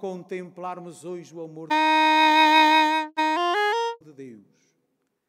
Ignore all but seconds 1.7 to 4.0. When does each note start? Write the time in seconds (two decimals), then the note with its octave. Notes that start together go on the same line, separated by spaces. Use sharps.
1.71 D#4
3.18 D#4
3.37 F4
3.54 G#4
3.73 A#4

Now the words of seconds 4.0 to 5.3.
de Deus,